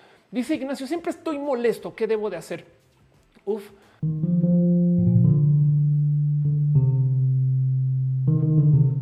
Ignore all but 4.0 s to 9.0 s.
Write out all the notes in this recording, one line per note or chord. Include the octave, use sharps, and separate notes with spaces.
D#3
F3
F3
A2
A#2
C3
D3
D3
C3
D#3
D#3
D3
C3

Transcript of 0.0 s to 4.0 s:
Dice Ignacio, siempre estoy molesto. ¿Qué debo de hacer? Uf,